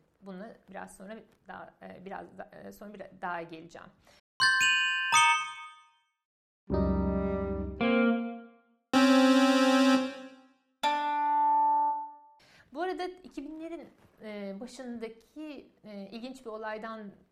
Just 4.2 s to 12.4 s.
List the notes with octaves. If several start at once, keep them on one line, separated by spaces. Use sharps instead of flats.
C6 G6 A6
D#7 F7 F#7
A#5 D#6 C#7 G7
C#2 F#2 G3 D#4
A#3 C4
C4 C#4
D4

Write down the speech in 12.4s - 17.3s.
Bu arada 2000'lerin e, başındaki ilginç bir olaydan